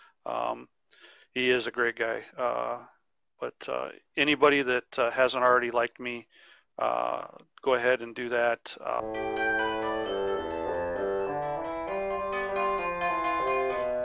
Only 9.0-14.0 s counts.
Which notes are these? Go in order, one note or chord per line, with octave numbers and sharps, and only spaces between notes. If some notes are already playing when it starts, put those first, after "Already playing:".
Already playing: A2
G4
G5
B4
D5
G2 A4
A4
E2
A5
F2
A5
G2 A4
A5
D3
E4
E3
E4
G3 F4
F4
G3
B3
G3
F4
F3 F4
F4
E3
F4
C3
F4
B2 B3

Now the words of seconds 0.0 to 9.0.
Um, he is a great guy. Uh, but uh, anybody that uh, hasn't already liked me, uh, go ahead and do that.